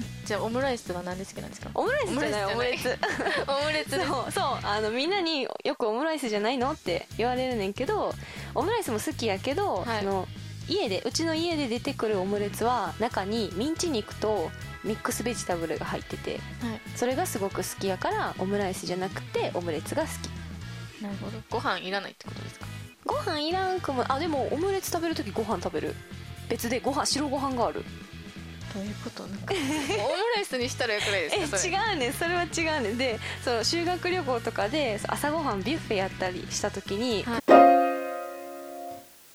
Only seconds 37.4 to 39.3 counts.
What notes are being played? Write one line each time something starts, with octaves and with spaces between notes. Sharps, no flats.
C#4 F4 C5 D#5 F5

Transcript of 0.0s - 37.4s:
じゃあオムライスは何で好きなんですか？オムライスじゃないオムレツ。オムレツですそう。あのみんなによくオムライスじゃないのって言われるねんけどオムライスも好きやけど、はい。あの家でうちの家で出てくるオムレツは中にミンチ肉とミックスベジタブルが入っててはい。それがすごく好きやからオムライスじゃなくてオムレツが好き。なるほど。ご飯いらないってことですか？ご飯いらんくもあでもオムレツ食べる時ご飯食べる。別でご飯白ご飯があるどういうことなんかオムライスにしたらよくないですえかそれ。違うねんそれは違うねんでそう修学旅行とかで朝ごはんビュッフェやったりした時に、はい。